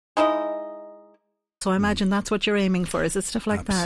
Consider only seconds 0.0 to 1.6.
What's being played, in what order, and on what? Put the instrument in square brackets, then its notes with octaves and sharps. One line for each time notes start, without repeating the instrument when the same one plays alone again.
[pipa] G#3 D#4 E4 D#5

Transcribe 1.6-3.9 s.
So I imagine that's what you're aiming for. Is it stuff like that?